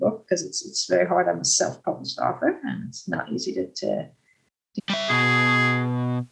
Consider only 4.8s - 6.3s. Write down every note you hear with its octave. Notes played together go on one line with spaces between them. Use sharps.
G3 E5
B2 G#4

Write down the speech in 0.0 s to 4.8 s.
book? Because it's it's very hard. I'm a self-published author, and it's not easy to to, to